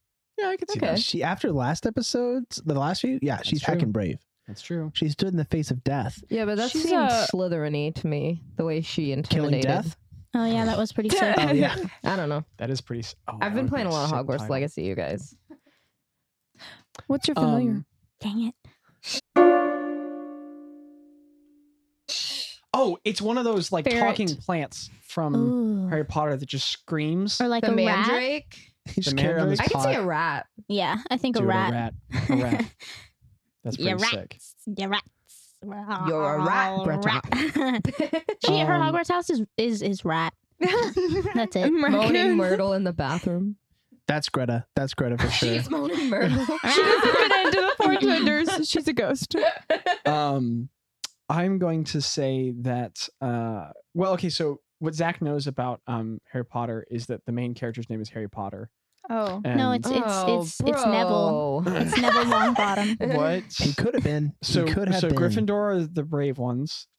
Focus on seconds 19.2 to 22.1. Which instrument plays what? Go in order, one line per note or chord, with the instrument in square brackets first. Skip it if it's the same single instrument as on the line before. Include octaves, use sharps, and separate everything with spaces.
[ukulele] D4 F4 C#5